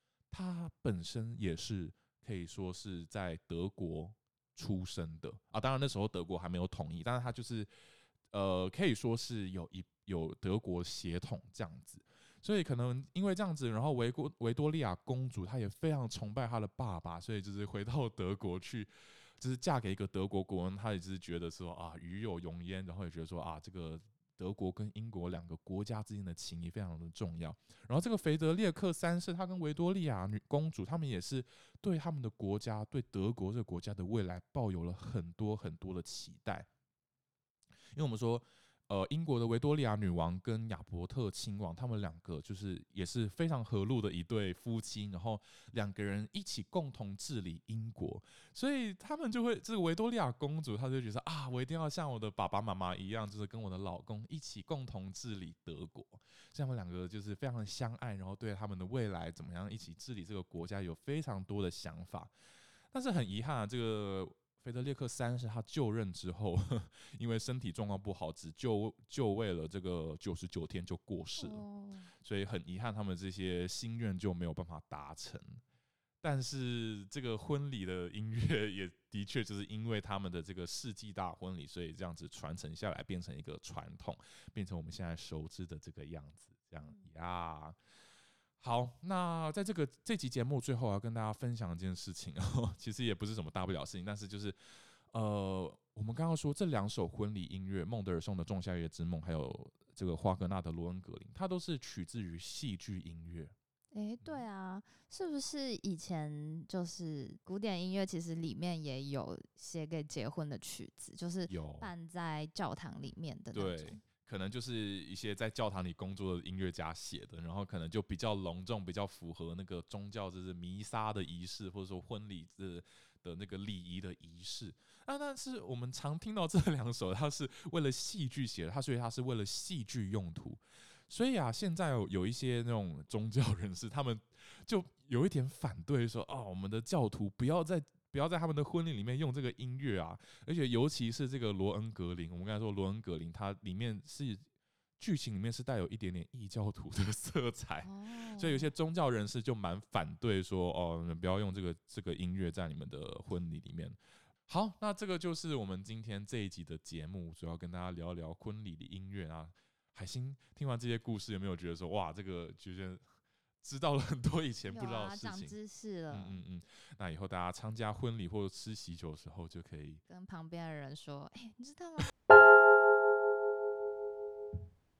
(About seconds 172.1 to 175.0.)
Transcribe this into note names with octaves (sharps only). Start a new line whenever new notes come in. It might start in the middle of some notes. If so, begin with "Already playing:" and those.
G#4 C5 E5 G#5 A5 F6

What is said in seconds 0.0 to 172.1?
他本身也是可以说是在德国出生的啊，当然那时候德国还没有统一，但是他就是呃可以说是有一有德国血统这样子，所以可能因为这样子，然后维国维多利亚公主她也非常崇拜她的爸爸，所以就是回到德国去，就是嫁给一个德国国王，她也是觉得说啊与有荣焉，然后也觉得说啊这个。德国跟英国两个国家之间的情谊非常的重要。然后这个腓德烈克三世，他跟维多利亚女公主，他们也是对他们的国家，对德国这个国家的未来抱有了很多很多的期待。因为我们说。呃，英国的维多利亚女王跟亚伯特亲王，他们两个就是也是非常和睦的一对夫妻，然后两个人一起共同治理英国，所以他们就会这个维多利亚公主，她就觉得啊，我一定要像我的爸爸妈妈一样，就是跟我的老公一起共同治理德国，这样他们两个就是非常的相爱，然后对他们的未来怎么样一起治理这个国家有非常多的想法，但是很遗憾啊，这个。腓德烈克三世他就任之后，因为身体状况不好，只就就位了这个九十九天就过世了，哦、所以很遗憾，他们这些心愿就没有办法达成。但是这个婚礼的音乐也的确就是因为他们的这个世纪大婚礼，所以这样子传承下来，变成一个传统，变成我们现在熟知的这个样子，这样呀。好，那在这个这期节目最后，要跟大家分享一件事情 哦，其实也不是什么大不了的事情，但是就是，呃，我们刚刚说这两首婚礼音乐，孟德尔颂的《仲夏夜之梦》，还有这个华格纳的《罗恩格林》，它都是取自于戏剧音乐。诶，对啊，是不是以前就是古典音乐，其实里面也有写给结婚的曲子，就是有伴在教堂里面的那种。可能就是一些在教堂里工作的音乐家写的，然后可能就比较隆重，比较符合那个宗教，就是弥撒的仪式，或者说婚礼的的那个礼仪的仪式。啊，但是我们常听到这 两首，它是为了戏剧写的，它所以它是为了戏剧用途。所以啊，现在有有一些那种宗教人士，他们就有一点反对说，哦，我们的教徒不要再。不要在他们的婚礼里面用这个音乐啊！而且尤其是这个罗恩格林，我们刚才说罗恩格林，它里面是剧情里面是带有一点点异教徒的色彩，所以有些宗教人士就蛮反对说，哦，你们不要用这个这个音乐在你们的婚礼里面。好，那这个就是我们今天这一集的节目，主要跟大家聊一聊婚礼的音乐啊。海星听完这些故事，有没有觉得说，哇，这个就是。知道了很多以前不知道的事情，长知识了。嗯嗯嗯，那以后大家参加婚礼或者吃喜酒的时候，就可以跟旁边的人说：“哎、欸，你知道吗？